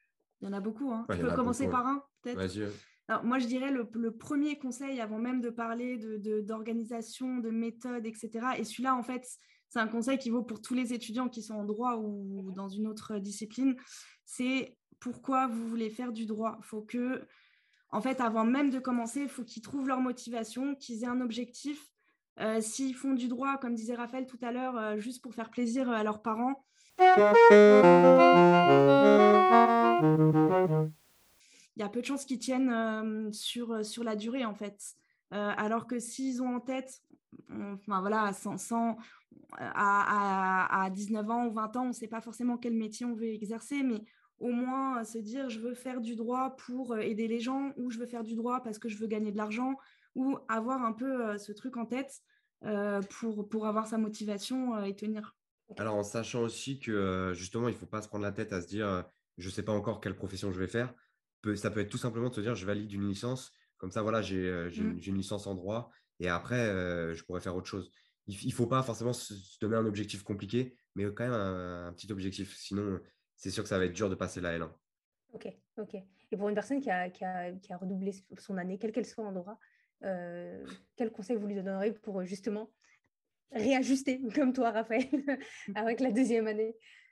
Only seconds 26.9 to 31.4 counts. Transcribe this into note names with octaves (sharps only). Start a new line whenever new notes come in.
F#4
G#3
A#4
G#3
C4
F3
C4
F4
F3
F4
C#3
C#4
G#3
F#4
F#4
A#3
A#3
F4
D#3
D#3
D#3
F#3
D#3